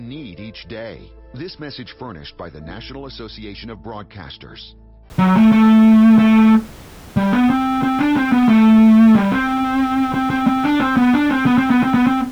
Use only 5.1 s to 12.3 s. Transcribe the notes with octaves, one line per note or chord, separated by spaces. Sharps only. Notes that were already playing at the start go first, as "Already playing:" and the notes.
F#3
A3
A3
A3
G3
B3
C4
C4
D4
C4
B3
A3
G3
C4
C4
C4
C4
D4
C4
B3
D4
C4
B3
C4
B3
C4
B3
C4